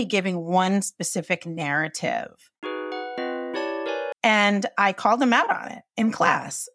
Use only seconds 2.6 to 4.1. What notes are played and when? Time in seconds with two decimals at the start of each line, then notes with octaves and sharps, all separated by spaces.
2.63 D#4 F#4 G#4 B4
2.92 B4 F#5
3.18 C4 F4 B4 D#5
3.54 E4 G4 C#5 D5 A5 G#6
3.86 A#4 B4 C#5 D5 G#5